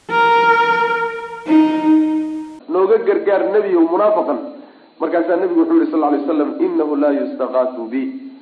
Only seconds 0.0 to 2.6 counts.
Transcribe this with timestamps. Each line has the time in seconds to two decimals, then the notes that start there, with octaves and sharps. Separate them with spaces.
0.11 A#4
1.47 D#4